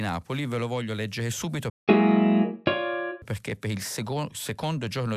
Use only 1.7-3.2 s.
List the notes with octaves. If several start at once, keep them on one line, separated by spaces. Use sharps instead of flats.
F#3 G#3 A#3 E4 F#4 G#4
F4 C#5 D5